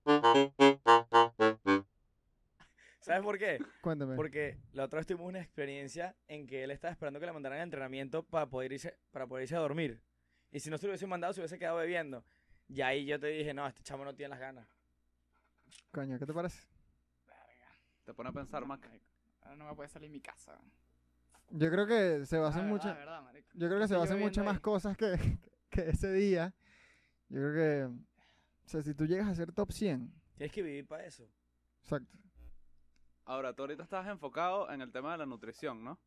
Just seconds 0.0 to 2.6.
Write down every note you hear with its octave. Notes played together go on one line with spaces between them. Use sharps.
D3
A#2
C#3
C#3
A#2
A#2
A2
G2